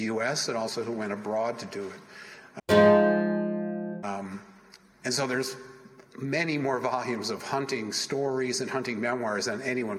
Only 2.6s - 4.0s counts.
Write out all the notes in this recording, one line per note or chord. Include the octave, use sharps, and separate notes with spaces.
F3 G#3 D#4